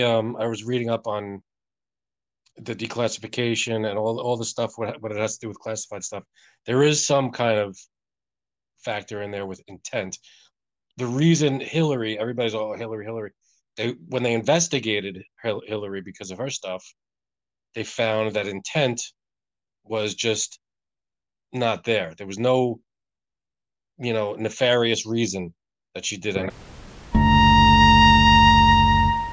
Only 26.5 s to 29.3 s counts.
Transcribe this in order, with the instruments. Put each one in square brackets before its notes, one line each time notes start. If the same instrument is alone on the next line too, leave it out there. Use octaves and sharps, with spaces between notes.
[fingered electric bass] F#1 D2 A3 [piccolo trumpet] A#5